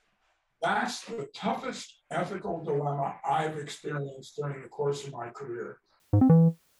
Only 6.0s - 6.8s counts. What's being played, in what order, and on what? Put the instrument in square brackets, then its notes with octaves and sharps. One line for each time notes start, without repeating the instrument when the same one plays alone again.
[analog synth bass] G#2
C4
E3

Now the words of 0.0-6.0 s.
that's the toughest ethical dilemma I've experienced during the course of my career.